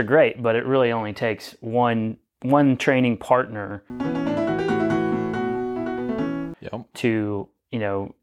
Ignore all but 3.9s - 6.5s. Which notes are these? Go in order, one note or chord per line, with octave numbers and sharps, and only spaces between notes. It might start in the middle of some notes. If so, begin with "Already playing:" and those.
Already playing: B2
C#4
E3 B3
C#4
A2 D4
E4
E3 F#4
G4
A2 F#4
E4
E3 F#4
A2
B2 F#4
B2
B2 E4
F#4
B2 B3
A3
E3 C#4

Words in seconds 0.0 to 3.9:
great, but it really only takes one one training partner